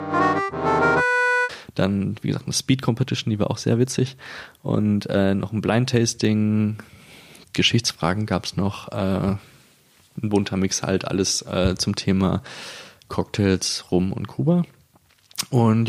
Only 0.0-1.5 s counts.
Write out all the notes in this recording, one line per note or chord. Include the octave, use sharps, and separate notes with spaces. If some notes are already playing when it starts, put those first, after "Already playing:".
Already playing: G2 D#3
F4
F#4
G4
E2 C3 D#3
A4
A#4
B4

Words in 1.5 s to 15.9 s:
Dann, wie gesagt, eine Speed Competition, die war auch sehr witzig. Und äh, noch ein Blind Tasting, Geschichtsfragen gab es noch. Äh, ein bunter Mix halt, alles äh, zum Thema Cocktails, Rum und Kuba. Und